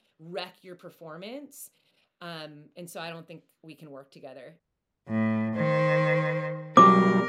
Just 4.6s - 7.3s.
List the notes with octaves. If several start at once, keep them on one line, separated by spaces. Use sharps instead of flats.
A2
D#3 C5
B2 F#3 G3 A#4 D6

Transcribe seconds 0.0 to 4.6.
wreck your performance. Um, and so I don't think we can work together.